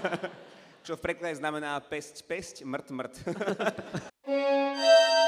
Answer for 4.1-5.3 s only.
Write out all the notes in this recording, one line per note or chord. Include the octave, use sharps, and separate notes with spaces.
C#4
E5 A#5 G6